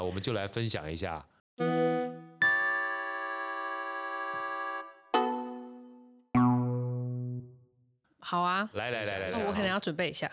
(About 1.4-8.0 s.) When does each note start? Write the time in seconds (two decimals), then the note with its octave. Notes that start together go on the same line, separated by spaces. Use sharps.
1.60 E3 B3
2.42 E4 G4 C#5 A6
5.14 B3 F#4 A4
6.35 B2 B3 C#6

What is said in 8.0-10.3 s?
好啊，来来来来来，我可能要准备一下。